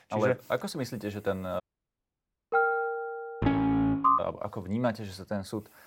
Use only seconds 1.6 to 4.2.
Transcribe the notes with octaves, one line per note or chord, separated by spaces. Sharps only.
A#4 G5 F6
A1 C#4
C6 D6 D#6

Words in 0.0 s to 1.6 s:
Čiže... Ale ako si myslíte, že ten,